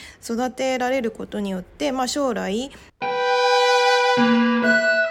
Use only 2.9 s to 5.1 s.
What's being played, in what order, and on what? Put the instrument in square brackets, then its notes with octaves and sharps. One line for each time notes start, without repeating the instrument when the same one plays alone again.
[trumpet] B4 [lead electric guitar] G5
[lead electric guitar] A#3
[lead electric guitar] E5 [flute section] F#6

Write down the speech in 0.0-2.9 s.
育てられることによって、まあ、将来